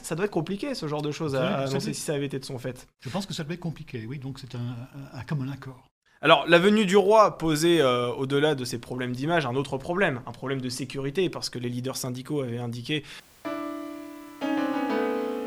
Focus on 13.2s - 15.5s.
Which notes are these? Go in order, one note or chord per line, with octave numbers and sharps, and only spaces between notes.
D4 E4
C#4 D#4
C4 D4
B3 C#4
A3 B3